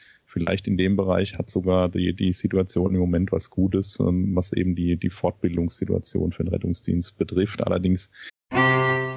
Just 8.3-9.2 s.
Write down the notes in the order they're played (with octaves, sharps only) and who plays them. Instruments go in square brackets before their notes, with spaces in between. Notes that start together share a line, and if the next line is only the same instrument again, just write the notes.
[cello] C3 G4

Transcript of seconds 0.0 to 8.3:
vielleicht in dem Bereich hat sogar die, die Situation im Moment was Gutes, ähm, was eben die, die Fortbildungssituation für den Rettungsdienst betrifft. Allerdings